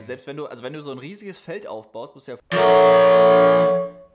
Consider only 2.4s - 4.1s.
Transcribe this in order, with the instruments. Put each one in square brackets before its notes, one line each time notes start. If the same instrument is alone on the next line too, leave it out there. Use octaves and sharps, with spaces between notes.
[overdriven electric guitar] F3 A#4 [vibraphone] A4 E5 F#5 [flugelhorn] C#5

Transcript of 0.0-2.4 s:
selbst wenn du, also wenn du so ein riesiges Feld aufbaust, musst du dir ja